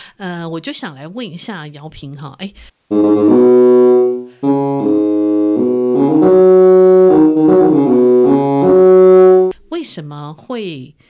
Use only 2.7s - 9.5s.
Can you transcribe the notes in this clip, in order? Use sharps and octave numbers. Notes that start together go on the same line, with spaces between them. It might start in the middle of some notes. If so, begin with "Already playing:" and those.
G#2
G#2
G#2
B2
C#3
G#2
B2
C#3
D#3
F#3
D#3
D#3
F#3
D#3
C#3
B2
C#3
F#3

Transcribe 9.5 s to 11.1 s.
为什么会